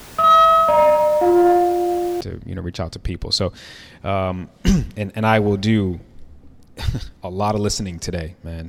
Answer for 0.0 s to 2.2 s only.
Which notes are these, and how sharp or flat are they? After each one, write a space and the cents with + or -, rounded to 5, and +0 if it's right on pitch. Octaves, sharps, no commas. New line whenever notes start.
E5 +0 D#6 +45
D5 +45 A#5 +20
F4 +0 F5 +25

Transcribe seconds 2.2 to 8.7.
to you know reach out to people. So, um, and and I will do a lot of listening today, man.